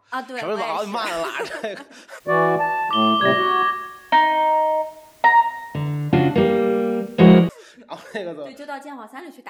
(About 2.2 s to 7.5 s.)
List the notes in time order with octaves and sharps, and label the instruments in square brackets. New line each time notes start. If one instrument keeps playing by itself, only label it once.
[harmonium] E3 F#4 D5
A5
[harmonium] A2 [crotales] D6 G7
[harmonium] A2 C3 G3 [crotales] G#6 A#6
[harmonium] F#4
[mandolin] D#4
A#5
[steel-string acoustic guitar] D3
C#3 D4 F4 F#4
G3 A#3
F3 G#3 E4 F#4 A#4 D5